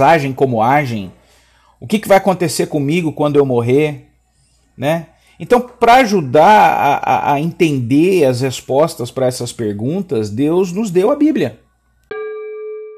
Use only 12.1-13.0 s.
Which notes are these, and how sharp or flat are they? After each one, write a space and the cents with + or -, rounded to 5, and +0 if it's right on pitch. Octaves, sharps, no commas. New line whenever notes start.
A4 -40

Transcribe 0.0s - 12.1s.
agem como agem, o que, que vai acontecer comigo quando eu morrer, né? Então, para ajudar a, a, entender as respostas para essas perguntas, Deus nos deu a Bíblia.